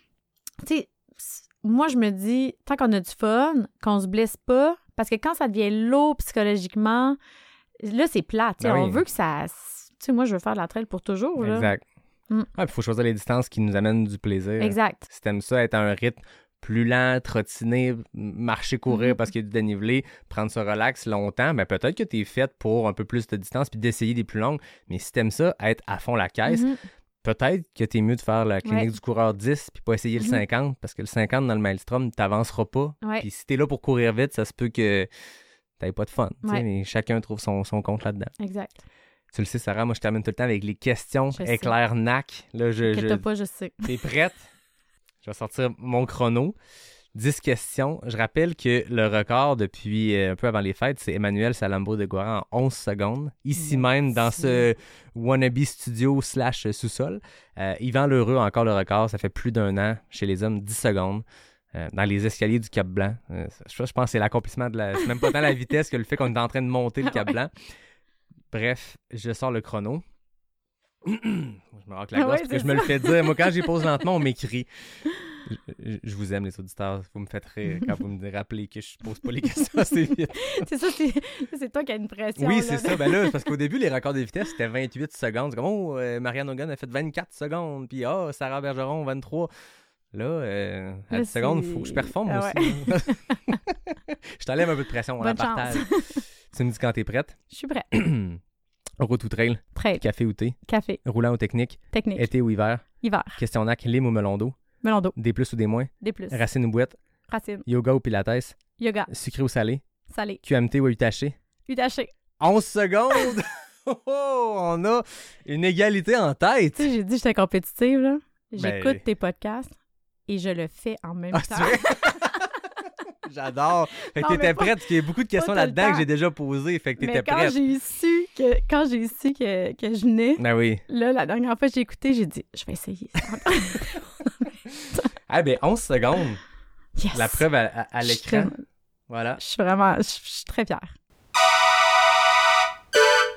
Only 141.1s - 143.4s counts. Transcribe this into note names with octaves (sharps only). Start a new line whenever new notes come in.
E5 F#5 A#5 B5 D6 D#6
A4 B4 D5 F#6 G6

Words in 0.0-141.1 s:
tu sais, moi, je me dis, tant qu'on a du fun, qu'on se blesse pas, parce que quand ça devient lourd psychologiquement, là, c'est sais, Ben on veut que ça, tu sais, moi, je veux faire de la trail pour toujours, là. Exact. Mm. Ouais, puis faut choisir les distances qui nous amènent du plaisir. Exact. Si t'aimes ça, être à un rythme plus lent, trottiner, marcher, courir Mhm. parce qu'il y a du dénivelé, prendre ça relax longtemps, ben peut-être que t'es faite pour un peu plus de distance puis d'essayer des plus longues. Mais si t'aimes ça, être à fond la caisse, Mhm. peut-être que t'es mieux de faire la clinique Ouais. du coureur 10 puis pas essayer le Mhm. 50 parce que le 50 dans le maelstrom, t'avanceras pas. Ouais. Puis si t'es là pour courir vite, ça se peut que t'aies pas de fun. tu Ouais. Mais chacun trouve son, son compte là-dedans. Exact. Tu le sais, Sarah, moi je termine tout le temps avec les questions Je sais. éclair NAC. Là, je, pas, je sais. T'es prête? Je vais sortir mon chrono. 10 questions. Je rappelle que le record depuis euh, un peu avant les fêtes, c'est Emmanuel Salambo de Guaran en 11 secondes. Ici même, dans ce wannabe studio slash sous-sol. Euh, Yvan Lheureux a encore le record. Ça fait plus d'un an chez les hommes, 10 secondes. euh, dans les escaliers du Cap Blanc. Euh, je, je pense que c'est l'accomplissement de la... C'est même pas tant la vitesse que le fait qu'on est en train de monter le Cap. Blanc. Bref, je sors le chrono. Je me racle la Ah gorge ouais, parce que je me le fais dire. Moi, quand j'y pose lentement, on m'écrit. Je, vous aime, les auditeurs. Vous me faites rire quand vous me rappelez que je pose pas les questions assez vite. c'est ça, c'est, toi qui as une pression. Oui, c'est ça. Ben là, parce qu'au début, les records de vitesse, c'était 28 secondes. C'est comme, oh, euh, Marianne Hogan a fait 24 secondes. Puis, oh, Sarah Bergeron, 23. Là, euh, à Là, 10 secondes, il faut que je performe Ah aussi. je t'enlève un peu de pression, on la Bonne partage. tu me dis quand t'es prête? Je suis prête. Route ou trail, Trail, café ou thé, café, roulant ou technique, technique, été ou hiver, hiver, questionnaire, lime ou melon d'eau, melon d'eau, des plus ou des moins, des plus, racine ou boîte, racine, yoga ou pilates, yoga, sucré ou salé, salé, QMT ou UTH. UTH. 11 secondes! Oh, oh, on a une égalité en tête! Tu sais, j'ai dit que j'étais compétitive, là. J'écoute Ben- tes podcasts et je le fais en même Ah, temps. J'adore! Fait que t'étais prête, parce qu'il y a beaucoup de questions là-dedans que j'ai déjà posées, fait que t'étais quand prête. j'ai su que quand j'ai su que, que je venais, Ben oui. là, la dernière fois que j'ai écouté, j'ai dit, je vais essayer. Ah ben 11 secondes. Yes! La preuve à, l'écran. très- Voilà. Je suis vraiment, je, je suis très fière.